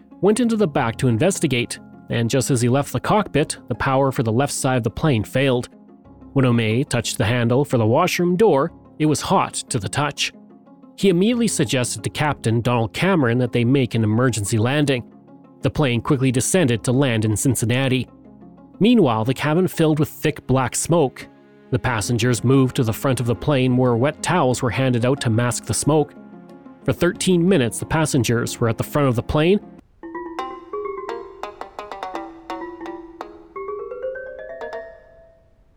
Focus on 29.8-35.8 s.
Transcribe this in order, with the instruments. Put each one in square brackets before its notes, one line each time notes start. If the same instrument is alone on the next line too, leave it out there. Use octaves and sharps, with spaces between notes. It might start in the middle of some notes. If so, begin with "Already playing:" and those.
[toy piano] E4
F4
E4
[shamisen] C4 [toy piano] F#4
[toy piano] F#4
G#4
G4
F#4
[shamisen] A#3 [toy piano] F4
[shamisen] G#3
G3
G#3
G3
F#3
[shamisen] G3 [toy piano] E4
[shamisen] F#3 [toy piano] E4
[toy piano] F4
E4
[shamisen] G3 [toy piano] F4
[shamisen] G#3
[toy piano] G4
G#4
A#4
B4
C5
C#5
D5
D#5
E5
[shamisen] A#3 [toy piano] D#5
[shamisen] A#3 [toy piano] E5